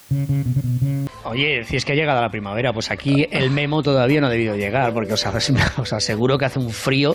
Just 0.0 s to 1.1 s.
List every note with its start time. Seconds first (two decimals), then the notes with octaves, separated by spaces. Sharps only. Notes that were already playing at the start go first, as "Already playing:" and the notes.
0.11 C#3
0.29 C#3
0.46 B2
0.56 C#3
0.64 B2
0.82 C#3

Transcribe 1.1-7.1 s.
Oye, si es que ha llegado la primavera, pues aquí el memo todavía no ha debido llegar, porque os, os aseguro que hace un frío.